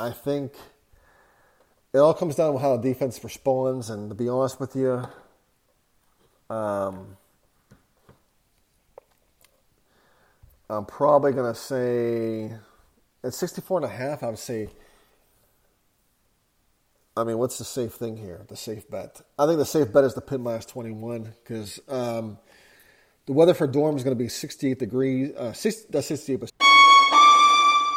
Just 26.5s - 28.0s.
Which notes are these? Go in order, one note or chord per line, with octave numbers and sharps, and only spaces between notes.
C#6
D6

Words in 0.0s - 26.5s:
I think it all comes down to how the defense responds. And to be honest with you, um, I'm probably going to say at 64 and a half, I would say. I mean, what's the safe thing here? The safe bet. I think the safe bet is the Pitt minus 21 because um, the weather for Durham is going to be 68 degrees, uh, 60, not 68, but